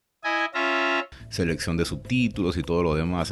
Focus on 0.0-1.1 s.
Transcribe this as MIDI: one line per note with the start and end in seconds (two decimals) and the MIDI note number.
0.24 0.45 64
0.24 0.45 75
0.24 0.45 80
0.54 0.99 61
0.54 0.99 65
0.54 0.99 76
0.54 0.99 82